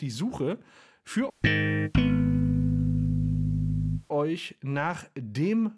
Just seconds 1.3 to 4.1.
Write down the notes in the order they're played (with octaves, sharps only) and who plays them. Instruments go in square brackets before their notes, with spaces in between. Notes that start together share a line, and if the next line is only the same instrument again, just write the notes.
[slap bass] G#2 D#3
G#1 B3